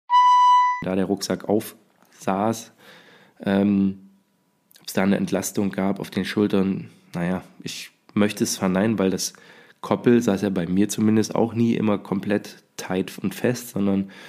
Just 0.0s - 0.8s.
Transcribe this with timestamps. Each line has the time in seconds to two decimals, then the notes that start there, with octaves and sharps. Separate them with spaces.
0.12 B5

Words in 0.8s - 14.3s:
da der Rucksack aufsaß, ähm, ob es da eine Entlastung gab auf den Schultern, naja, ich möchte es verneinen, weil das Koppel saß ja bei mir zumindest auch nie immer komplett tight und fest, sondern